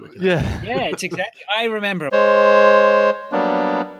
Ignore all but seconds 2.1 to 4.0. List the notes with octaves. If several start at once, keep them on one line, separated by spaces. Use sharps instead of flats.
G#3 C5 C#5
F#3 G3 A#3 B3 D4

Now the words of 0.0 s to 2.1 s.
looking. at yeah, yeah, it's exactly. I remember